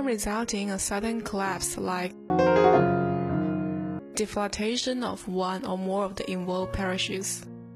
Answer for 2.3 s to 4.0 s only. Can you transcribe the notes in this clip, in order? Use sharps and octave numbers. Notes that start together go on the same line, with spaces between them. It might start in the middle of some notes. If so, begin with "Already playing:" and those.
Already playing: F2 D#3 F#4
C5
A#4
G#4
F#4
F#2 C#3 F4
F#2 D#3